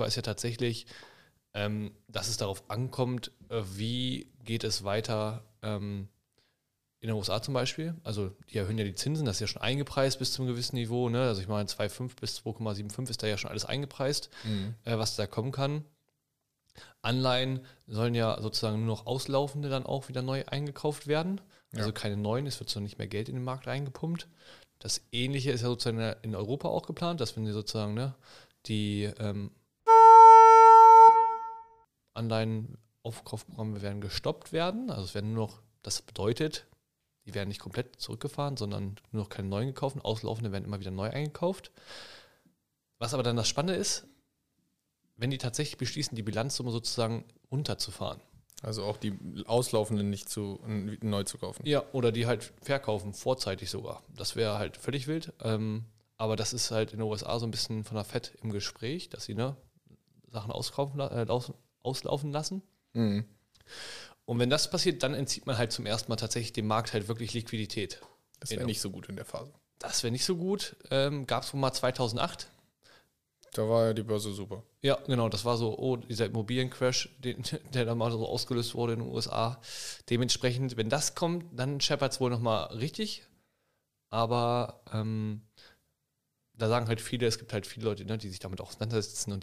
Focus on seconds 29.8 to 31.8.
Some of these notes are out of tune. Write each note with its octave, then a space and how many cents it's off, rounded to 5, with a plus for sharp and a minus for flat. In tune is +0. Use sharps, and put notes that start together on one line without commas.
A4 +40